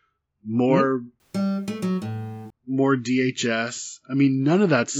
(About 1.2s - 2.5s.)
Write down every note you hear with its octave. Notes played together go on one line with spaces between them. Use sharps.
G3
A3
F#3
A2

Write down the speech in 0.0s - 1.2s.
more